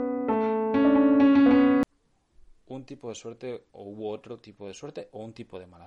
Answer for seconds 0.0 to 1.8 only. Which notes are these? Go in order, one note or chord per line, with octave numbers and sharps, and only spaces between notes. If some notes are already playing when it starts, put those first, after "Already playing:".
Already playing: B3 C#4
A3
C#4
D4
C#4
C#4
C#4
B3
C#4